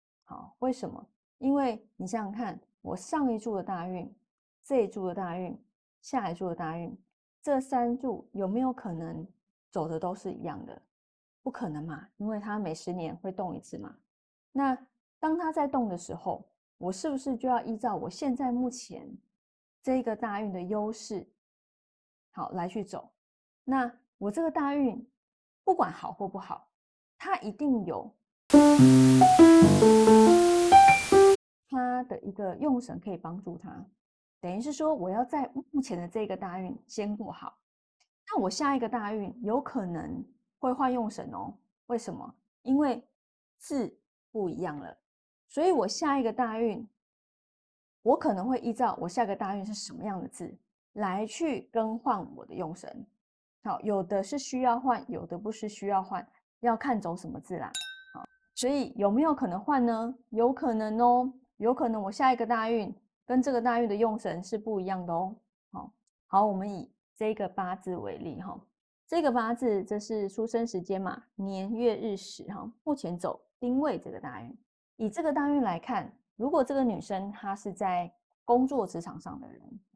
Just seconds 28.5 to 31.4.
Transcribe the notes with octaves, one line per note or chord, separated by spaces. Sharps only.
D4
C3
F#5
E4
G1
A3
A3
F4
G5
D7
G4